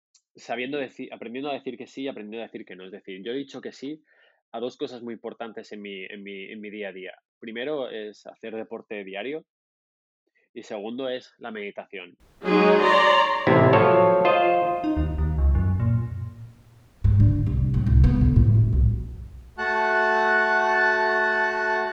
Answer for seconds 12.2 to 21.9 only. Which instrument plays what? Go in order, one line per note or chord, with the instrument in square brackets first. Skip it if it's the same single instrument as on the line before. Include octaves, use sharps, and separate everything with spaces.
[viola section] F#3 G#3 D#4 G#4
C#5 D5 A#5 C6
[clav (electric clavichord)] A1 C3 E4
F3 F#3 A4 C#5
F4 C5 D#5
[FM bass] D#4
D#2
D#2
C#2
F#2
A#2
[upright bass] G#2
D3
C2
A2
C2
B3
D3
A2
F#2
B1
[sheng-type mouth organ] A3 F#4 F#5 A5 F#6